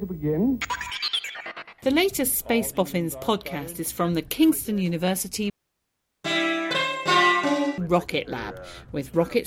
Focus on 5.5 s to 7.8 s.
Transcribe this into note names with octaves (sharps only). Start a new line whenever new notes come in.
G3 E4
B4 C5
G3 F4 G4
C#4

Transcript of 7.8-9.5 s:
Rocket Lab with rocket